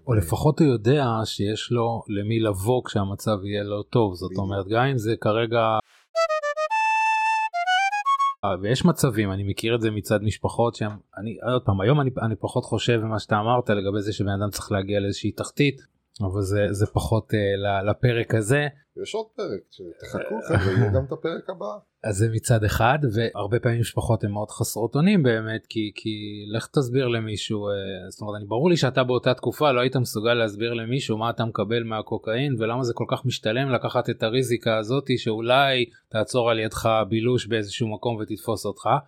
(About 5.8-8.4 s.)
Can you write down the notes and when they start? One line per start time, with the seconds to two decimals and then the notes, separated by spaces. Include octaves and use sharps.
6.15 E5
6.29 D#5
6.42 D5
6.56 D#5
6.70 A5
7.54 F5
7.66 F#5
7.78 G5
7.91 G#5
8.05 C#6
8.19 C#6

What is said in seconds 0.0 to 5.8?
או לפחות הוא יודע שיש לו למי לבוא כשהמצב יהיה לא טוב זאת בדיוק. אומרת גם אם זה כרגע